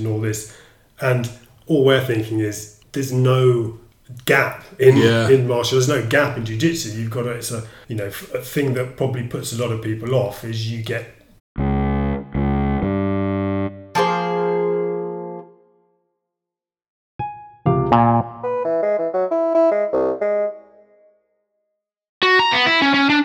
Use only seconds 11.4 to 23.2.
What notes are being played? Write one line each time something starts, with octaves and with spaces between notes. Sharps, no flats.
C#2
C#2
G2
F3 A#3 G#4 C5
G#5
C#2 C3 F5 D6
A#2 G#5
B4
E3
G#3
E3
F#3
E4
E4
G#3
C2
G#3
F#4
A#5
B3
E4
C#4
C#4
D4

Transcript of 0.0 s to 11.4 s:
and all this, and all we're thinking is there's no gap in Yeah. in martial. There's no gap in jiu-jitsu. You've got a, it's a you know a thing that probably puts a lot of people off is you get